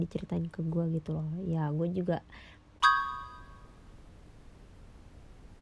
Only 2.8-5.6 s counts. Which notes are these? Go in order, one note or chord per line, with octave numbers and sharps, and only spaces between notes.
B5 C#6 D#6 G6 G#6